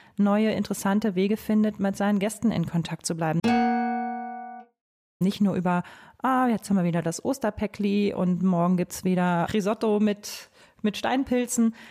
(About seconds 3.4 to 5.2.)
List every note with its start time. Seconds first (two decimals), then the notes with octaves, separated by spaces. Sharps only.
3.44 A#3 F#5